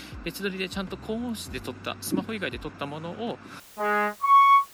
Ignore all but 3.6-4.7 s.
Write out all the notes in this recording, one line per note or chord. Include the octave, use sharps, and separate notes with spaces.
G#3
C#6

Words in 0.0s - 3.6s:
別撮りでちゃんと高音質で撮ったスマホ以外で撮ったものを、